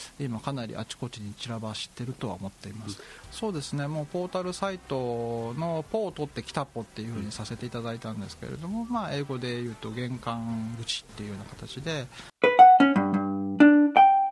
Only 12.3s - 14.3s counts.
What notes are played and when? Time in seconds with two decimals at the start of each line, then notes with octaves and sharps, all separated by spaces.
12.44 B4
12.59 F#5
12.80 C#4
12.96 G2
13.14 G2
13.60 D4
13.97 G5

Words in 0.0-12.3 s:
今かなりあちこちに散らばしているとは思っています、うん、そうですね。もうポータルサイトのポを取ってきたポっていうふうにさせていただいたんですけれども、まあ、英語で言うと玄関口っていうような形で